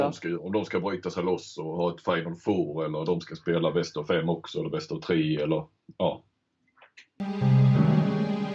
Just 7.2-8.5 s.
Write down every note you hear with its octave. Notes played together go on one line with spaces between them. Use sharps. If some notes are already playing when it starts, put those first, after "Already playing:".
Already playing: G3 G#3 G4 G#4
C3 G3 G4
D#3 F#3 G#3 A3 C#4 G#4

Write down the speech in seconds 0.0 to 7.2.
de ska Om de ska bryta sig loss och ha ett Final Four eller de ska spela bäst av fem också eller bäst av tre eller ja.